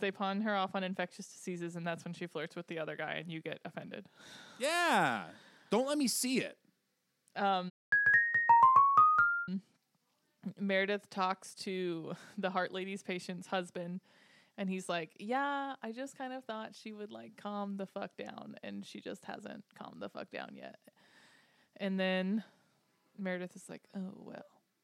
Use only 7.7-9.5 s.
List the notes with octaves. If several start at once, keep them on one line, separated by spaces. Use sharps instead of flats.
G#6
G#6
A#6
A#6
A#5
C6
C#6
D#6
F6